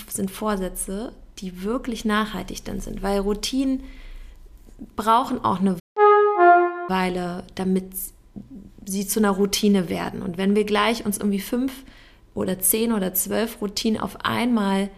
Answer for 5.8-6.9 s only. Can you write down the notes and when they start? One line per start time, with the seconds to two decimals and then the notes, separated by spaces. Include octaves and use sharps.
5.98 G#4
6.38 F4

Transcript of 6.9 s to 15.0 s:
Weile, damit sie zu einer Routine werden. Und wenn wir gleich uns irgendwie fünf oder zehn oder zwölf Routinen auf einmal,